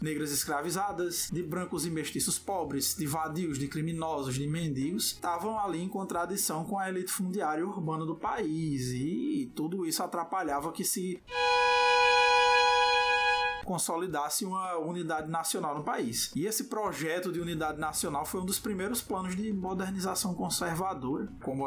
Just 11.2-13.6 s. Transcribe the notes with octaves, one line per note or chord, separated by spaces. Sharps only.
B4 G#5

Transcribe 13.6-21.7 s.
consolidasse uma unidade nacional no país. E esse projeto de unidade nacional foi um dos primeiros planos de modernização conservadora, como